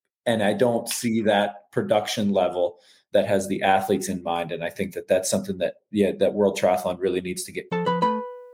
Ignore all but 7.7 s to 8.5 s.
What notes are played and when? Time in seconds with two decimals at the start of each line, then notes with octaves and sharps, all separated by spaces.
7.72 F3 A4 A5
7.86 F3 B4 B5
8.02 A3 B4 B5